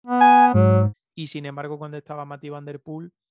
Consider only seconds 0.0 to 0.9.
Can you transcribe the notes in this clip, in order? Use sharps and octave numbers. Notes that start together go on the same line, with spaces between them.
B3
G#5
G#2 F#3